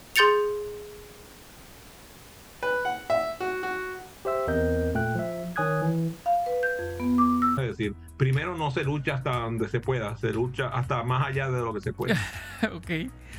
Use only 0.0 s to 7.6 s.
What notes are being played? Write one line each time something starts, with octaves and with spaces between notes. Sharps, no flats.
G#4 C6 G6 A6 C#7 F7
B4
F#5
E5
F#4
F#4
G4 C5 E5 E6
E2 C4 A#4 D#5 G6
A#2 A3 G5 F#6
F3 E5
D#3 C#5 G#5 D#6 F#6 G#6
E3
F5
B4
G6
F2
B3
D6
E6